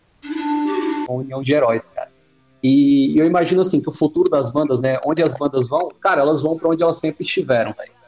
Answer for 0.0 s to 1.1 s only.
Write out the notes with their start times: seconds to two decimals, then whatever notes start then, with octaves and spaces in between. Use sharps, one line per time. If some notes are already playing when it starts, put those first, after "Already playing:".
0.23 D4
0.31 E4
0.37 D4
0.66 G4
0.73 F#4
0.81 E4
0.89 D4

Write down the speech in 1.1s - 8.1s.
uma união de heróis, cara. E eu imagino, assim, que o futuro das bandas, né, onde as bandas vão, cara, elas vão para onde elas sempre estiveram, véio.